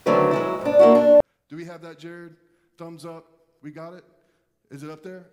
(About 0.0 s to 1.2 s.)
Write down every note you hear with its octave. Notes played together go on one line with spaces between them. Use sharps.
D3 D#3 F#3 A3 C4 B4
F#3 G#3 E4
G#2 D4
A#3 E4 F#4
D4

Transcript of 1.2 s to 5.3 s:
Do we have that, Jared? Thumbs up. We got it? Is it up there?